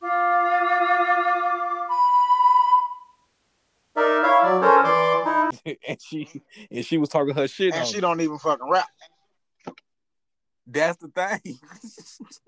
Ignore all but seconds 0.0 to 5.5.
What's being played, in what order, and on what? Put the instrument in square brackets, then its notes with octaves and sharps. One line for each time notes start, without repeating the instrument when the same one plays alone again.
[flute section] F4 D6
B5
[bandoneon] D#4 A#4 D5 E5
E4 C#5 E5 F5
F#3 D5
C#4 A4 A#4 C5 C#5
E3 D5 C6 D6
D#4 E4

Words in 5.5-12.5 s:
and she and she was talking her shit And on she it. don't even fucking rap. That's the thing.